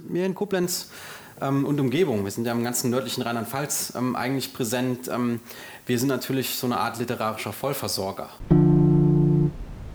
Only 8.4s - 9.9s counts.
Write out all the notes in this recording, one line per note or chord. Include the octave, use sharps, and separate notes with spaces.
D3 F3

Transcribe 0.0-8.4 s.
Mir in Koblenz ähm, und Umgebung. Wir sind ja im ganzen nördlichen Rheinland-Pfalz ähm, eigentlich präsent. Ähm, wir sind natürlich so eine Art literarischer Vollversorger.